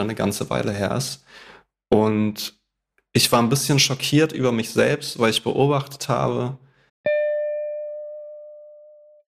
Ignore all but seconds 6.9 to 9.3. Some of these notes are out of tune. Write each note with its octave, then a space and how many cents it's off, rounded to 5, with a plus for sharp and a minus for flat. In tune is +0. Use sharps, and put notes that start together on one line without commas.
D5 +30